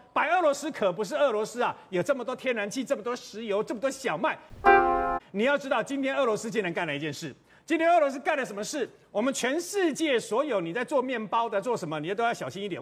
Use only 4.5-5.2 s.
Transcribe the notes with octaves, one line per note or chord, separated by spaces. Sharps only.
C4 F4 G4 G#4